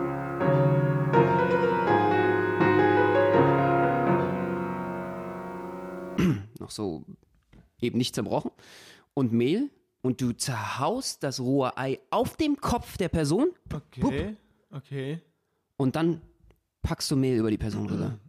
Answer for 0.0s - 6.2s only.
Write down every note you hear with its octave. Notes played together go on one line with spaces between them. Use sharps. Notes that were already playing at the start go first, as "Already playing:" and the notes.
Already playing: C#2 C#3 F3
D#2 C#3 F#3 C#5
F#2 F3 A#4
B4
B4
A#4
G#2 F3 G#4
F#4
G#2 F3 F#4
G#4
B4
C#5
C#2 C#3 F3 A#4
F4
B3
F#2 F3 B3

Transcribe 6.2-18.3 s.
noch so eben nicht zerbrochen, und Mehl und du zerhaust das rohe Ei auf dem Kopf der Person Okay. Okay. und dann packst du Mehl über die Person rüber.